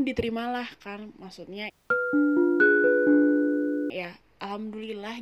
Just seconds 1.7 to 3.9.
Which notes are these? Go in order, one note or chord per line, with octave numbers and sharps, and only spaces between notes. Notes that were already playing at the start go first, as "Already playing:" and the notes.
B4 F6
D4
F4
G#4 F#6
B4
D4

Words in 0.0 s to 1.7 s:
diterimalah kan maksudnya